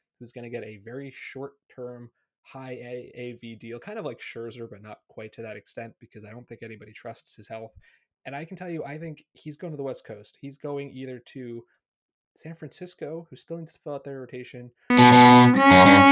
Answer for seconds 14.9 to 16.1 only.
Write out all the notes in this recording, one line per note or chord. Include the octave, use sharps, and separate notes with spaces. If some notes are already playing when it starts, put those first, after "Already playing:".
Already playing: B3
B2
B2
C#4
F#2
G2